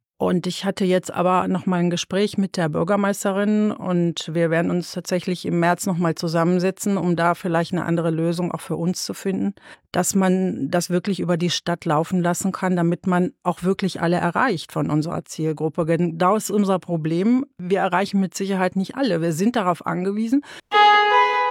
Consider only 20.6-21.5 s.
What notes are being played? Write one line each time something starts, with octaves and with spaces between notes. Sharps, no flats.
G#4
B4